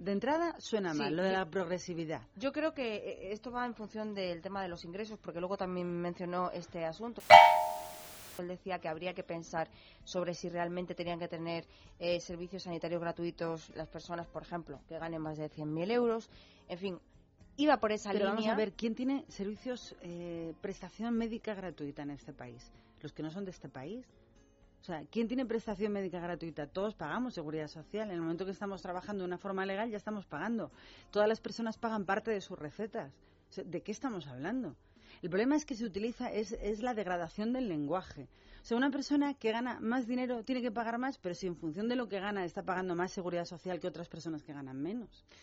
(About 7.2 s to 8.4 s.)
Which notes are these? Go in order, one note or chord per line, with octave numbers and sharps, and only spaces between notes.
D#5 F5 G5 A5 A#5